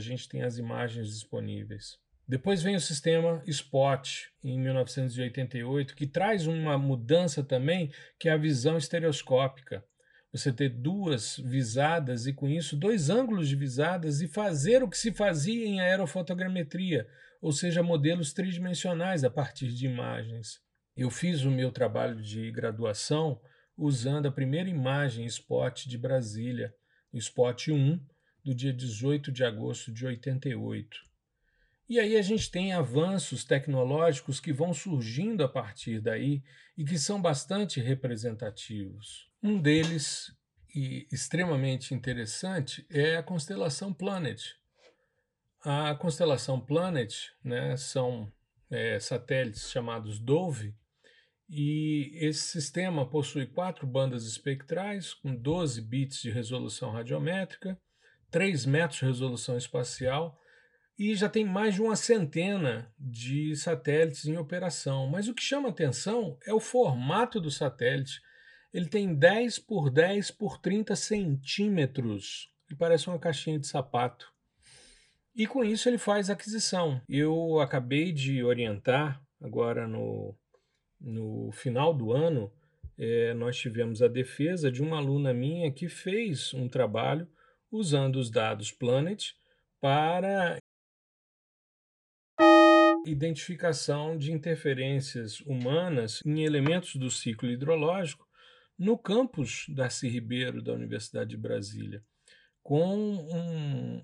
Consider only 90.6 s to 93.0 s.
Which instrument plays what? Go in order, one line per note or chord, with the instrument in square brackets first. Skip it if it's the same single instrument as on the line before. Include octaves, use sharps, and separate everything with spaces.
[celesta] E4 G#5 [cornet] D#5